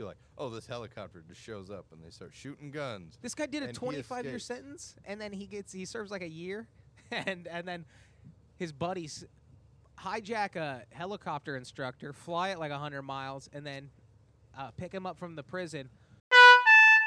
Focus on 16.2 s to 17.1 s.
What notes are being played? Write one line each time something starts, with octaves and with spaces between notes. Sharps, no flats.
B4
A5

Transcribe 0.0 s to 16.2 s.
Like, oh, this helicopter just shows up and they start shooting guns. This guy did a 25 year sentence, and then he gets he serves like a year, and and then his buddies hijack a helicopter instructor, fly it like 100 miles, and then uh, pick him up from the prison,